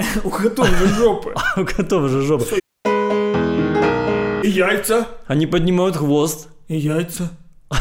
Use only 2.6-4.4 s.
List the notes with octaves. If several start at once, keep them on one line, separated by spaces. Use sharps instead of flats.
G#3 B4
G#3
E2
D#3
G#4
B1 A#4
G#3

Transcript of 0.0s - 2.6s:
у котов же жопы. У котов же жопы.